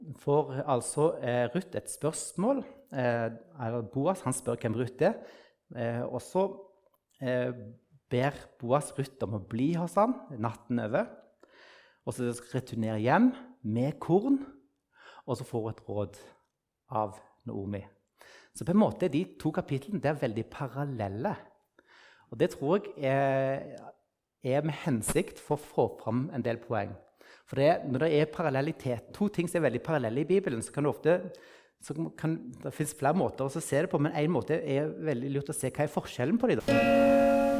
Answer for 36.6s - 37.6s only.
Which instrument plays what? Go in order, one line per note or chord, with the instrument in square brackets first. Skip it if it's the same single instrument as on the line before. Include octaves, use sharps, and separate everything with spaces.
[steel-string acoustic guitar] A#3 C#4